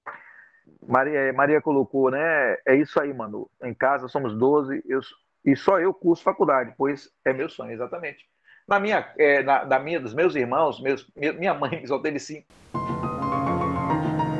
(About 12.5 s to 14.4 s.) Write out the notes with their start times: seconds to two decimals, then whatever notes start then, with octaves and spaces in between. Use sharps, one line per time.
12.74 F1 C6
12.89 F1
13.03 F1 D#6
13.17 C#3 C6
13.32 C#3 C#6
13.46 F2 C#6
13.61 C#3 C#6
13.75 C#3 C6
13.90 D#3 A#5
14.05 F1
14.19 A#5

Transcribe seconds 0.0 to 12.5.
Maria, Maria colocou, né? É isso aí, mano. Em casa somos 12 eu, e só eu curso faculdade, pois é meu sonho, exatamente. Na minha, é, na, da minha, dos meus irmãos, meus, minha mãe só teve cinco,